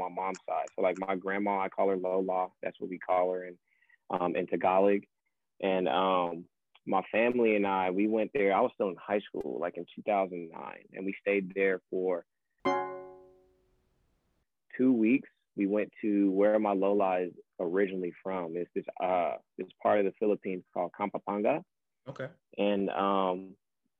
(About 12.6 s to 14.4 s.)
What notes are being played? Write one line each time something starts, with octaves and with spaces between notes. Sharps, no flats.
C#4 F#4 C6